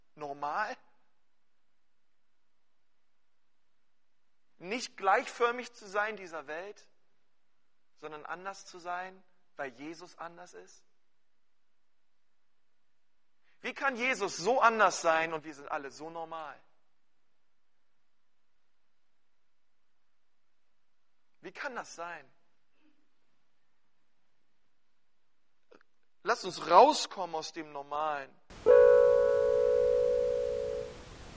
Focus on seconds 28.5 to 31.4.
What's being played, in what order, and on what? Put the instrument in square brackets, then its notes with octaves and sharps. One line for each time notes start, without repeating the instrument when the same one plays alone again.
[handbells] A4 B4 C#5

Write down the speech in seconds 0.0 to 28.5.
normal? Nicht gleichförmig zu sein dieser Welt, sondern anders zu sein, weil Jesus anders ist? Wie kann Jesus so anders sein und wir sind alle so normal? Wie kann das sein? Lass uns rauskommen aus dem Normalen